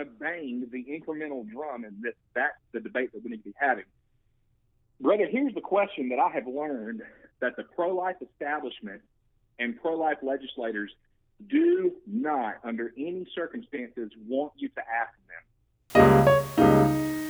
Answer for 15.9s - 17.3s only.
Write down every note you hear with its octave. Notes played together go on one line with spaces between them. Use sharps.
C#2 C#3 G3 A#3 D#5
C#5
C#2 C#3 G3 A#3 D#4